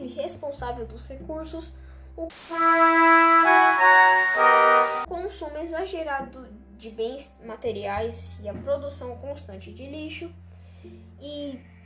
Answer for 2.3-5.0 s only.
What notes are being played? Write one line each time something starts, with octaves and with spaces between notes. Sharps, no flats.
E4
E4 F#4 F#5 G#5
F#4 C#5 A#5
B3 G4 A#4 D#5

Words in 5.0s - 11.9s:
consumo exagerado de bens materiais e a produção constante de lixo. E